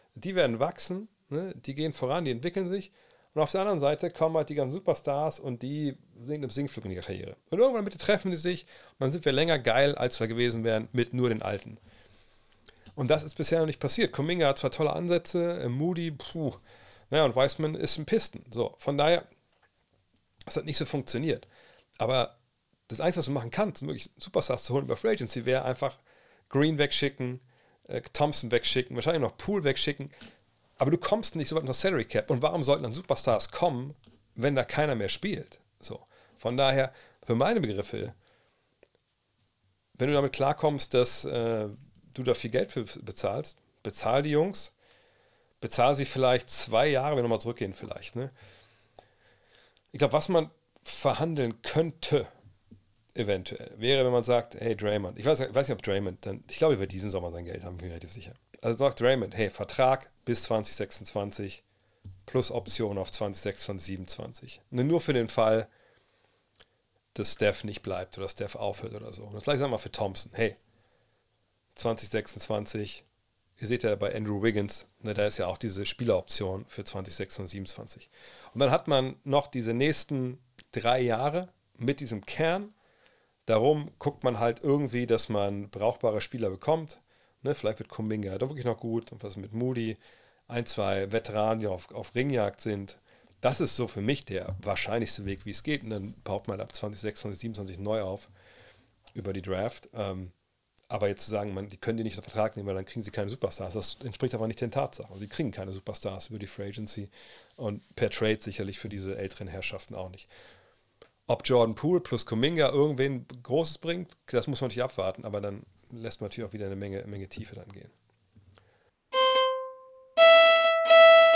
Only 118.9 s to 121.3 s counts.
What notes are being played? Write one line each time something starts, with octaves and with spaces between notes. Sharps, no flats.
C5
E5
E5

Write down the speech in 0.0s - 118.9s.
die werden wachsen, ne, die gehen voran, die entwickeln sich. Und auf der anderen Seite kommen halt die ganzen Superstars und die sind im Sinkflug in ihrer Karriere. Und irgendwann bitte treffen sie sich und dann sind wir länger geil, als wir gewesen wären mit nur den Alten. Und das ist bisher noch nicht passiert. Kuminga hat zwar tolle Ansätze, äh, Moody, puh, naja, und Weissman ist ein Pisten. So, von daher, das hat nicht so funktioniert. Aber das Einzige, was du machen kannst, wirklich Superstars zu holen über Free Agency, wäre einfach Green wegschicken, äh, Thompson wegschicken, wahrscheinlich noch Pool wegschicken. Aber du kommst nicht so weit unter Salary Cap. Und warum sollten dann Superstars kommen, wenn da keiner mehr spielt? So. Von daher, für meine Begriffe, wenn du damit klarkommst, dass äh, du da viel Geld für bezahlst, bezahl die Jungs, bezahl sie vielleicht zwei Jahre, wenn wir nochmal zurückgehen, vielleicht. Ne? Ich glaube, was man verhandeln könnte, eventuell, wäre, wenn man sagt, hey Draymond, ich weiß, weiß nicht, ob Draymond dann, ich glaube, über diesen Sommer sein Geld haben, bin ich relativ sicher. Also sagt Draymond, hey, Vertrag bis 2026, plus Option auf 2026, 2027. Nur für den Fall, dass Steph nicht bleibt oder Steph aufhört oder so. Und das gleiche sagen wir für Thompson. Hey, 2026, ihr seht ja bei Andrew Wiggins, ne, da ist ja auch diese Spieleroption für 2026 und 2027. Und dann hat man noch diese nächsten drei Jahre mit diesem Kern. Darum guckt man halt irgendwie, dass man brauchbare Spieler bekommt. Ne, vielleicht wird Kumbinga da wirklich noch gut und was mit Moody. Ein, zwei Veteranen, die auf, auf Ringjagd sind. Das ist so für mich der wahrscheinlichste Weg, wie es geht. Und dann baut man ab 2026, 2027 neu auf über die Draft. Ähm, aber jetzt zu sagen, man, die können die nicht unter Vertrag nehmen, weil dann kriegen sie keine Superstars, das entspricht aber nicht den Tatsachen. Sie kriegen keine Superstars über die Free Agency und per Trade sicherlich für diese älteren Herrschaften auch nicht. Ob Jordan Poole plus Kuminga irgendwen Großes bringt, das muss man natürlich abwarten, aber dann lässt man natürlich auch wieder eine Menge, Menge Tiefe dann gehen.